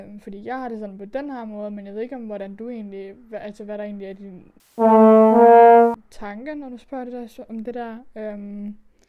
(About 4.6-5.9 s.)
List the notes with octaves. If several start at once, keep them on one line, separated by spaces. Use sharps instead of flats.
A3
A#3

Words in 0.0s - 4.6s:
øh, fordi jeg har det sådan på den her måde, men jeg ved ikke om, hvordan du egentlig, hva, altså hvad der egentlig er dine